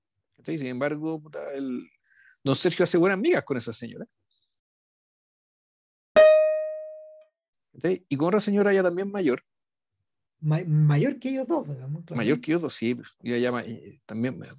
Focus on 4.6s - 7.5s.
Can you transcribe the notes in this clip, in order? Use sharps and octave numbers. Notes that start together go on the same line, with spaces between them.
D#5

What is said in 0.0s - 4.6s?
Sin embargo, el, don Sergio hace buenas amigas con esa señora.